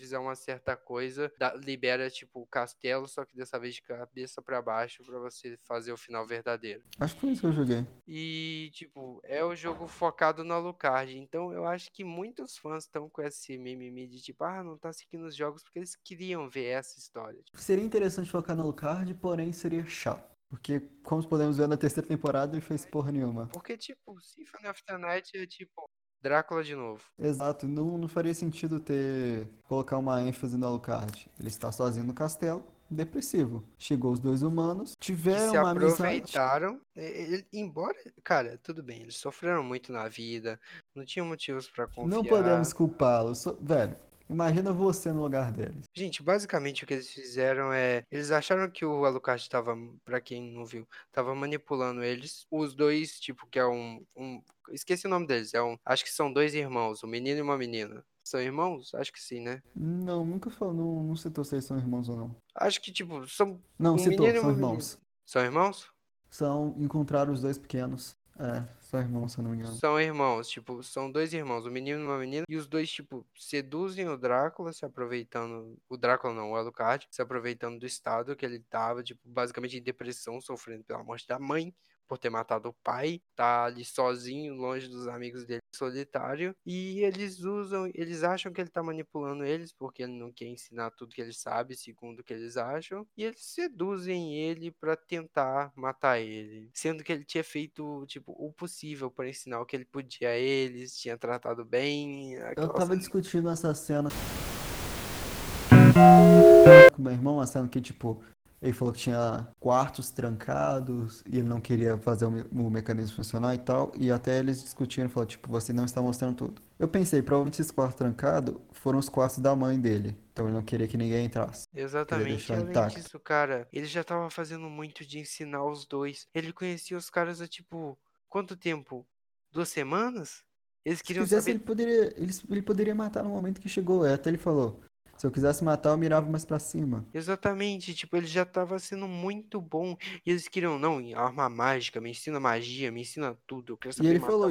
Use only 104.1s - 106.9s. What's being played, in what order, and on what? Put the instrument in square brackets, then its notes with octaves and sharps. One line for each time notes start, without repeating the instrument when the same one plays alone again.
[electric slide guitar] B2 D3 F#3
[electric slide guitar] F3 [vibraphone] D#5 F#5
[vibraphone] F4 G#4 E5
[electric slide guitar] D#3 [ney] C5